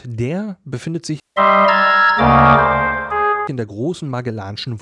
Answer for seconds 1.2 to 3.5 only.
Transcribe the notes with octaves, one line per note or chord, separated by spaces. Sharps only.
G3 D#5 E5 C6
A#5 E6 F6 G#6 A6
D2 C#3 A#3 D#5 D6
C5
G#4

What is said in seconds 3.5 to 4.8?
in der großen Magellanschen